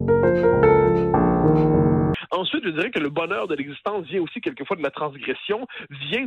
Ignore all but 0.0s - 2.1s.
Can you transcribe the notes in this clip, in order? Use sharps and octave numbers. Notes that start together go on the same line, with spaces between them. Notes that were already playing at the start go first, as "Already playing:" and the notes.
Already playing: F#1
A#4
F3 C5
A#4
C#2
A4
F3
A#1
D#3
F#1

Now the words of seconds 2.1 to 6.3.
Ensuite, je dirais que le bonheur de l'existence vient aussi quelquefois de la transgression vient